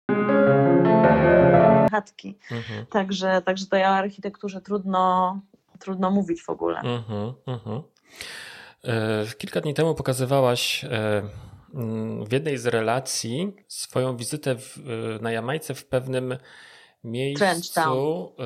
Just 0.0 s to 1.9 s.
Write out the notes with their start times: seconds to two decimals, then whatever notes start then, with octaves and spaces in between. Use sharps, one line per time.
0.09 G#3
0.29 C#4
0.46 C#3
0.66 F3
0.85 A3
1.03 D#2 C5 D5
1.22 F3
1.28 C#5 D#5
1.40 C#3
1.53 D5 E5
1.60 A3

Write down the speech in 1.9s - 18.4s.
chatki. Mhm. Także, także to ja o architekturze trudno, trudno mówić w ogóle. Mhm, mhm. E, kilka dni temu pokazywałaś e, w jednej z relacji swoją wizytę w, na Jamajce w pewnym miejscu,